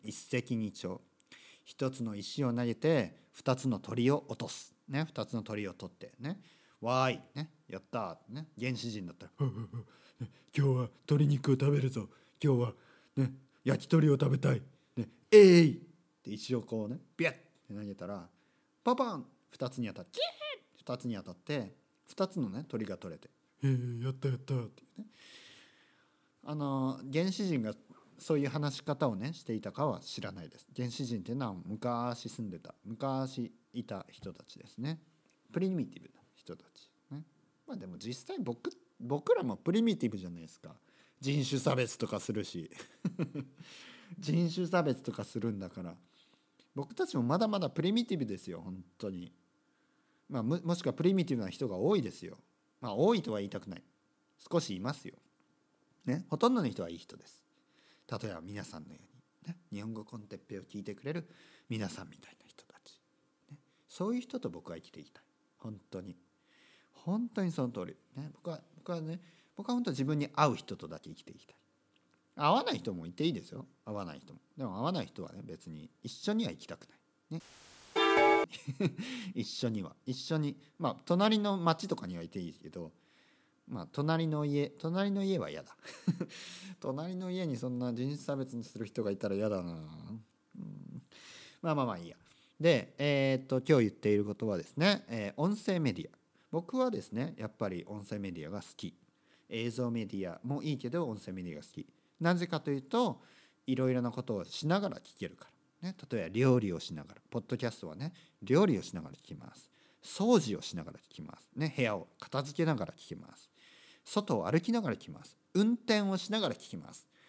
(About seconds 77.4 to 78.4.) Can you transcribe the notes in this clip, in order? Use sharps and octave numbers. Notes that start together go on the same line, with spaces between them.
E4 G4 A4
D5 G#5 C#7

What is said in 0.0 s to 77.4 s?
一石二鳥。一つの石を投げて二つの鳥を落とす。ね二つの鳥を取って。ねわーい。ねやったね原始人だったら今日は鶏肉を食べるぞ。今日はね焼き鳥を食べたい。ねえい！って一応こうねビャッて投げたら パパン！2つに当たってキー2つに当たって 2つのね鳥が取れて「えー、やったやった」っていうね。あの原始人がそういう話し方をねしていたかは知らないです。原始人っていうのは昔住んでた昔いた人たちですね。プリミティブな人たちね。まあでも実際僕僕らもプリミティブじゃないですか。人種差別とかするし。人種差別とかするんだから。僕たちもまだまだプリミティブですよ本当に。まあもしくはプリミティブな人が多いですよ。まあ多いとは言いたくない。少しいますよ。ねほとんどの人はいい人です。例えば皆さんのように、ね、日本語コンテッペを聞いてくれる皆さんみたいな人たち、ね、そういう人と僕は生きていきたい。本当に。本当にその通り、ね、僕は僕はね僕は本当自分に合う人とだけ生きていきたい。合わない人もいていいですよ。合わない人も。でも合わない人はね別に一緒には行きたくない。